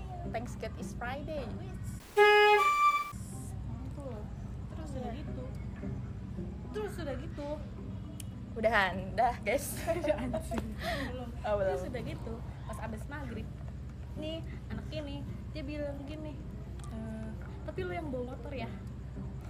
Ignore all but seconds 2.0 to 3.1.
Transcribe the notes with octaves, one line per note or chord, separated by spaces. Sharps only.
G#4
D6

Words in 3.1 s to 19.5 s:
mantul terus Iya. udah gitu terus udah gitu Udahan, dah guys. belum Oh, belum. terus udah gitu pas abis maghrib. Nih anak ini dia bilang gini "Eh, tapi lu yang bawa motor ya?